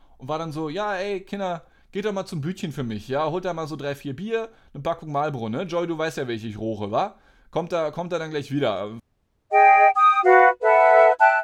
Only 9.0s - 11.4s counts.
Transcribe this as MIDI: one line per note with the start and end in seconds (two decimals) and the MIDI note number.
9.51 9.88 68
9.51 9.88 75
9.51 9.88 79
9.95 10.19 79
9.95 10.19 87
10.24 10.49 66
10.24 10.49 71
10.24 10.49 77
10.24 10.49 78
10.62 11.11 69
10.62 11.11 71
10.62 11.11 76
10.62 11.11 78
11.19 11.37 76
11.19 11.37 79
11.19 11.37 81
11.19 11.37 90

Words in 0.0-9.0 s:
und war dann so, ja, ey, Kinder, geht doch mal zum Bütchen für mich, ja, holt da mal so drei, vier Bier, eine Packung Marlboro, ne? Joy, du weißt ja, welche ich roche, wa? Kommt da, kommt da dann gleich wieder.